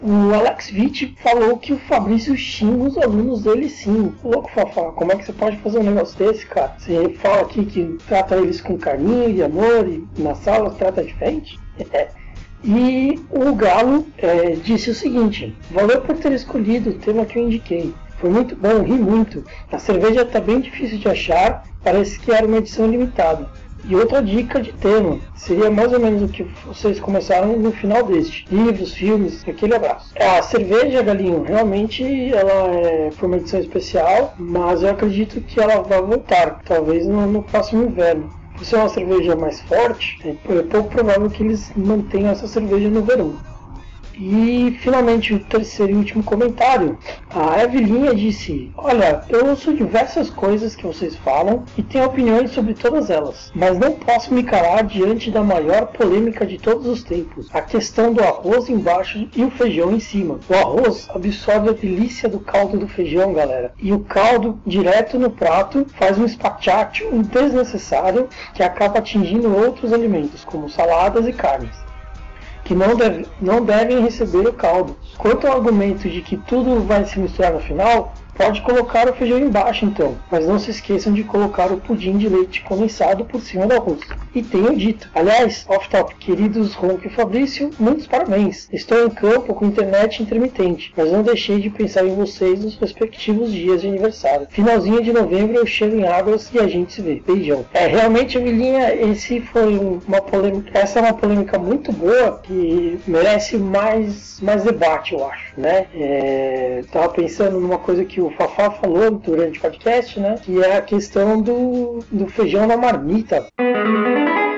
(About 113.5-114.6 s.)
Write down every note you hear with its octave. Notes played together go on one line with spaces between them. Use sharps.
B3
G#3
A3
G#3
B3
D4
E4
G#4